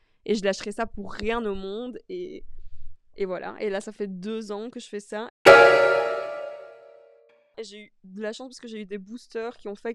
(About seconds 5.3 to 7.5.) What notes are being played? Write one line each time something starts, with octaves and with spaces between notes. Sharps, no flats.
A#4 C#5 D5 E5 F5 G#5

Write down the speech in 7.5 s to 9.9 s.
Et j'ai eu de la chance parce que j'ai eu des boosters qui ont fait